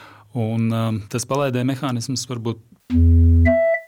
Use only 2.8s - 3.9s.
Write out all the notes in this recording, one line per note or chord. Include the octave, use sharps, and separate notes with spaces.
E2
E5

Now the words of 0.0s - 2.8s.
Un, um, tas palaidē mehānisms var būt